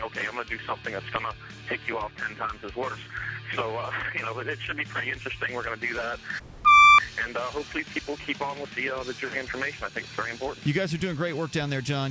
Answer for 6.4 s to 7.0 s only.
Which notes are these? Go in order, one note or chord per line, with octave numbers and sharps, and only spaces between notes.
D6